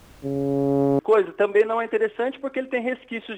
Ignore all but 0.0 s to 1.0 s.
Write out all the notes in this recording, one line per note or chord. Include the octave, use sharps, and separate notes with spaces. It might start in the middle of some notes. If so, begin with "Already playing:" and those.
C#3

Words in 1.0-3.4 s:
coisa, também não é interessante porque ele tem resquícios